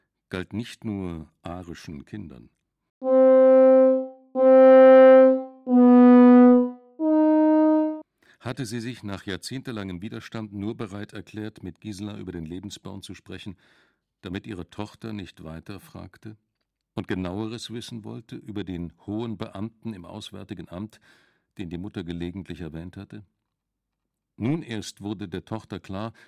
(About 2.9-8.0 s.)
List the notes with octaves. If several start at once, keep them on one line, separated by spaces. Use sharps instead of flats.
C4
C4
B3
D#4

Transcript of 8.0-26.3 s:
Hatte sie sich nach jahrzehntelangem Widerstand nur bereit erklärt, mit Gisela über den Lebensbaum zu sprechen, damit ihre Tochter nicht weiter fragte und genaueres wissen wollte über den hohen Beamten im Auswärtigen Amt, den die Mutter gelegentlich erwähnt hatte? Nun erst wurde der Tochter klar,